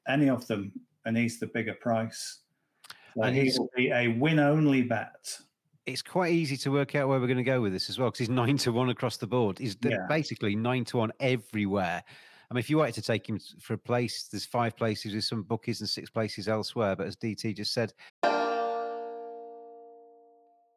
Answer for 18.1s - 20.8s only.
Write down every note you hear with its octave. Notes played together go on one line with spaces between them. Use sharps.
A#3 D4 G5